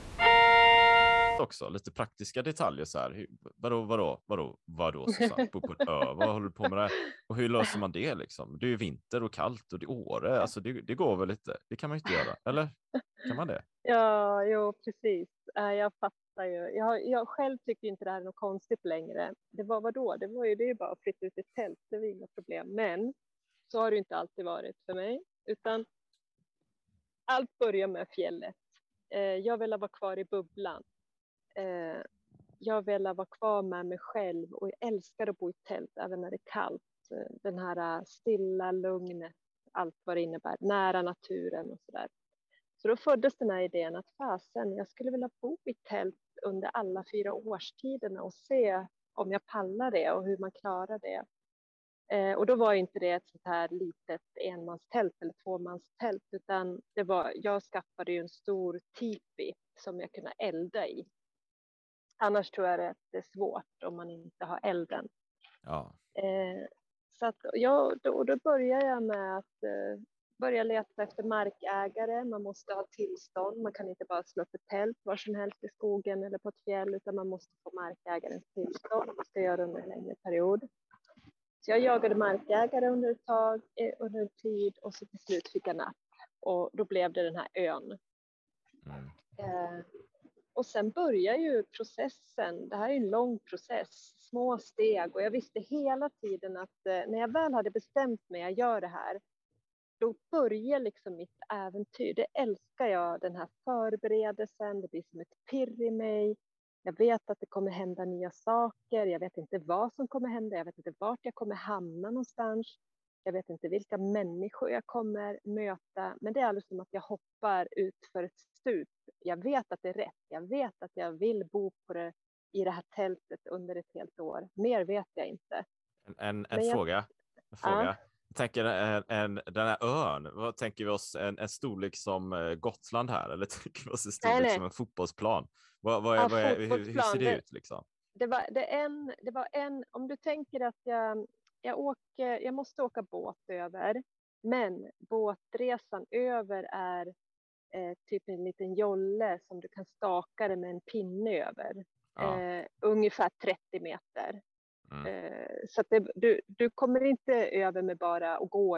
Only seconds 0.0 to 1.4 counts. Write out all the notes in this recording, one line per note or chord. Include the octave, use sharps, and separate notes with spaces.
A#4 F5